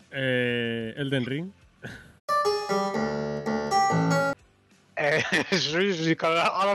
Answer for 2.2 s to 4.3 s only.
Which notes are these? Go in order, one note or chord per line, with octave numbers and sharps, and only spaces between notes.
D5
G#4
G3
D2
D2
G4
A1
C#4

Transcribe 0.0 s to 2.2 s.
Eh, Elden Ring.